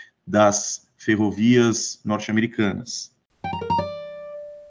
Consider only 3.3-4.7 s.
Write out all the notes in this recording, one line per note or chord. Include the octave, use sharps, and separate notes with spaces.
G5
A#5
A#4
A#5
D5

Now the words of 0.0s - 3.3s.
das ferrovias norte-americanas.